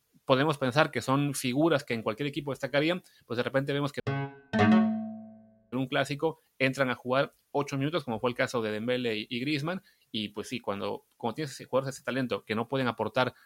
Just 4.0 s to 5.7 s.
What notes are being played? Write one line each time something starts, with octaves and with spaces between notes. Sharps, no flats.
C#3
A3
G#2 G#3
F#3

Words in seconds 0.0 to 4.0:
podemos pensar que son figuras que en cualquier equipo destacarían, pues de repente vemos que